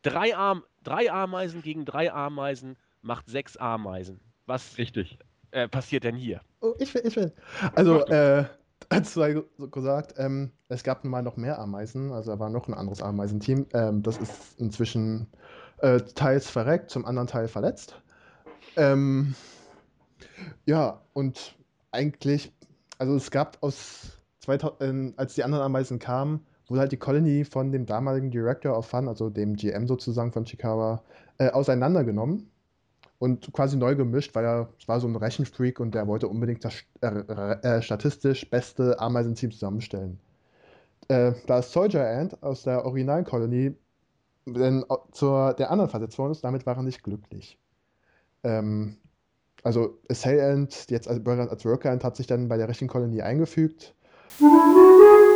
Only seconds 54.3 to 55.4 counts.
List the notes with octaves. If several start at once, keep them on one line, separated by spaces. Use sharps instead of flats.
D4
E4
E4
F#4
G#4